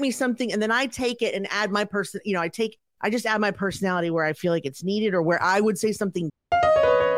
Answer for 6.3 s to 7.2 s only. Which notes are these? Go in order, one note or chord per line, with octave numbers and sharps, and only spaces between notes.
F5
D#5
C#5
B4
C#5
C#5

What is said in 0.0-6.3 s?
me something, and then I take it and add my person. You know, I take, I just add my personality where I feel like it's needed, or where I would say something